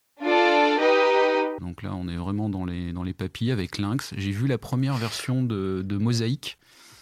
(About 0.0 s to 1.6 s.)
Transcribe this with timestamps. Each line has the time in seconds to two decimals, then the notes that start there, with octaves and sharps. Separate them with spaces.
0.22 D4 F4 A4 D5
0.79 D#4 G4 B4 D#5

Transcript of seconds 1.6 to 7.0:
Donc là, on est vraiment dans les dans les papilles avec Lynx. J'ai vu la première version de, de Mosaïque.